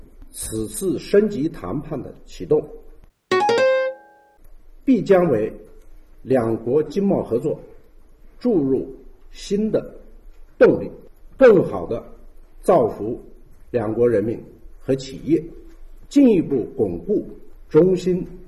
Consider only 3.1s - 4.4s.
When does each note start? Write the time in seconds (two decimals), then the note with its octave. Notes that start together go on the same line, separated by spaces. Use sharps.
3.31 F#4
3.40 G#5
3.49 A#4
3.58 C5